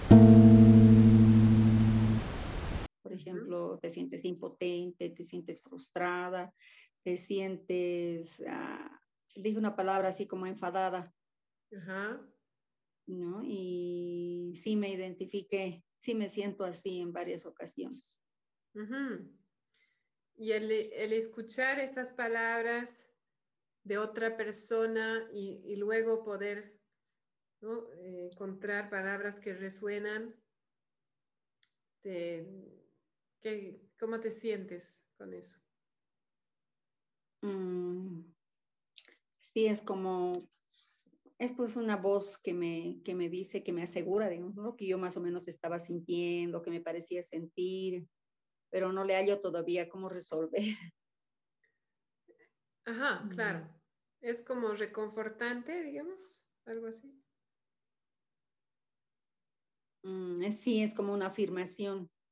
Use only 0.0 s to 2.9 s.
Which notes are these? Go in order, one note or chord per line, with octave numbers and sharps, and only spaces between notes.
A2 A3 A#3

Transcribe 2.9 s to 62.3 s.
Por ejemplo, te sientes impotente, te sientes frustrada, te sientes, uh, dije una palabra así como enfadada. Ajá. ¿No? Y sí me identifiqué, sí me siento así en varias ocasiones. Y el, escuchar esas palabras de otra persona y, luego poder eh, encontrar palabras que resuenan, ¿cómo te sientes con eso? Mm, sí, es como, es pues una voz que me, que me dice, que me asegura de lo que yo más o menos estaba sintiendo, que me parecía sentir pero no le hallo todavía cómo resolver. Ajá, claro. Es como reconfortante, digamos, algo así. Mm, sí, es como una afirmación.